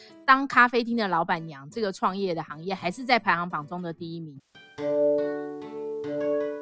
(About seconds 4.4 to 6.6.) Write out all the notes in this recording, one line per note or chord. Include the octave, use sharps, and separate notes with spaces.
G5
D3
F#4
A3
D3
C#5
B4